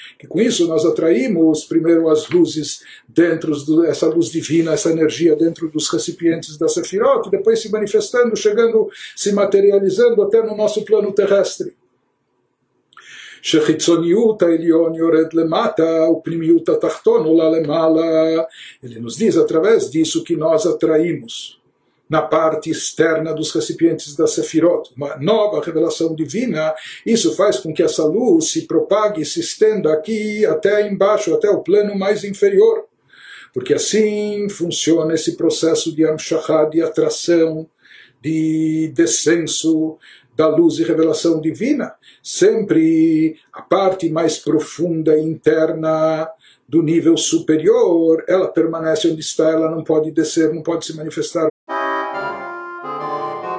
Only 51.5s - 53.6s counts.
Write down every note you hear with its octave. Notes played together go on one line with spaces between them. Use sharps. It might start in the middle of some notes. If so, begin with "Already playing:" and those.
C#4 E4 G4 D#5
D2 C#3 G3 D5 F5 F6
F4
D3 C4 G#4
A#2 D3 D#3 G#3 D5 C6
F3 G#3 F#4